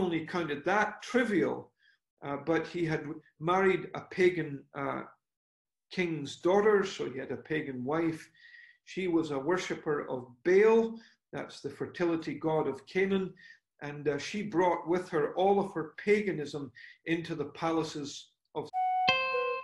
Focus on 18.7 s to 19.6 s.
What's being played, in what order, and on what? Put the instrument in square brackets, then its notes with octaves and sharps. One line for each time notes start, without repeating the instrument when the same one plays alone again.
[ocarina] F#5
[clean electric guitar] C5
[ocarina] B4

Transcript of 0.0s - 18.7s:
only counted that trivial, uh, but he had married a pagan uh, king's daughter, so he had a pagan wife. She was a worshipper of Baal, that's the fertility god of Canaan, and uh, she brought with her all of her paganism into the palaces of